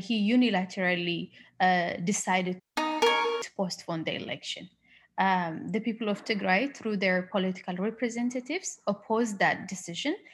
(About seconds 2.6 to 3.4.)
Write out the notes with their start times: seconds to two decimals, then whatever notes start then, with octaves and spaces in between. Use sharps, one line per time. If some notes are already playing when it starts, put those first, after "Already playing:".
2.77 D#4
3.02 A#4 C#5